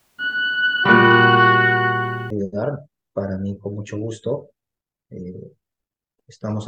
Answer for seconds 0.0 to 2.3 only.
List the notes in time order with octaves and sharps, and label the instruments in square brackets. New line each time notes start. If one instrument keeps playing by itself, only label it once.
[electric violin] F#6
[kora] A#2 G3 [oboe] F#4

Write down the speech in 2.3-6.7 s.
ayudar, para mí con mucho gusto, estamos